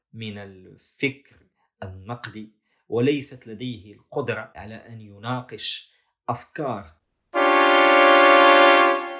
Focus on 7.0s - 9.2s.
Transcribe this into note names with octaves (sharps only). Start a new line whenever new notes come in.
C#4 D4 F4 G4 C#5